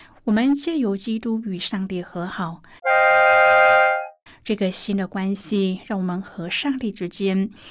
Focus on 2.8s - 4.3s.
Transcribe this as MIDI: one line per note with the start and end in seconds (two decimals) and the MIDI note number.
2.86 4.05 72
2.86 4.05 75
2.86 4.05 77
2.86 4.05 79
2.86 4.05 80